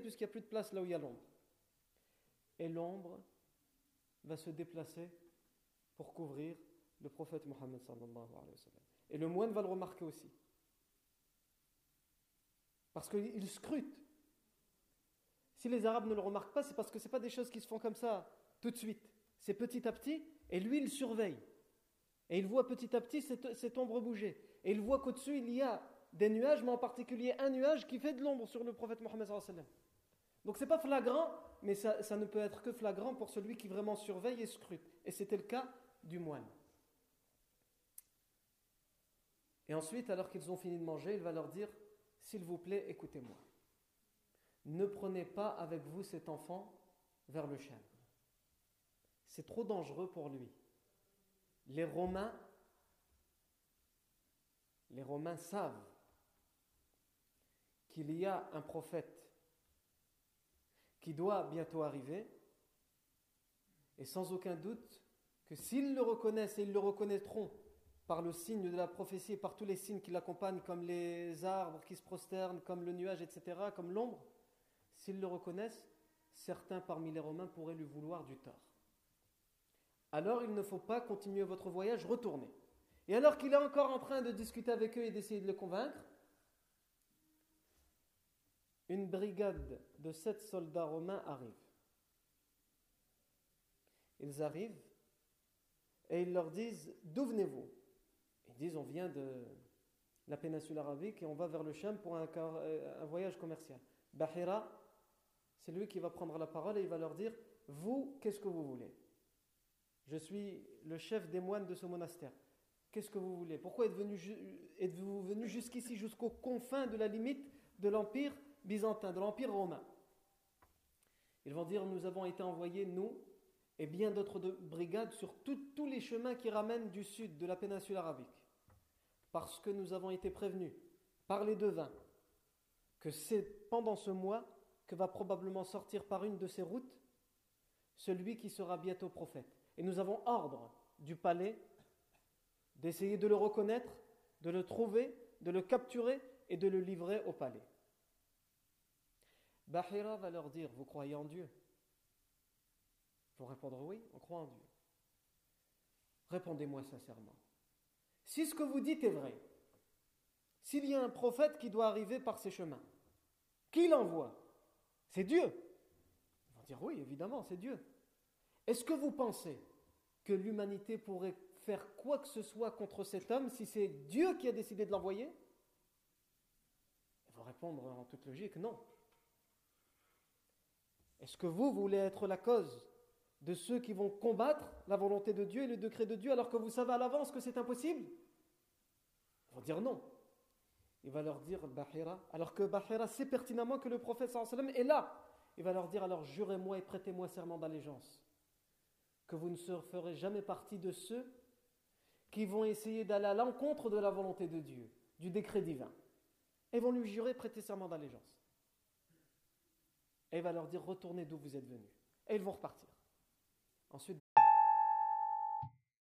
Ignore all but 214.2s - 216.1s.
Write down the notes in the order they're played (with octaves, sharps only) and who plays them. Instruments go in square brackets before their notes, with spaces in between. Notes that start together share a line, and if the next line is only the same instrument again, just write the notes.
[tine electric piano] G#5 A5